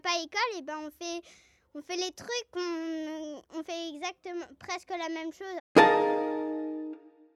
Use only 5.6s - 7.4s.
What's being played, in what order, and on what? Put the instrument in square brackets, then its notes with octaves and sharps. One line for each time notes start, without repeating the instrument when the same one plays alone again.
[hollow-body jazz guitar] D#4 G#4 A#4 F5 A5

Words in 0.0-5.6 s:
pas école, et ben on fait, on fait les trucs, on, fait exactement, presque la même chose.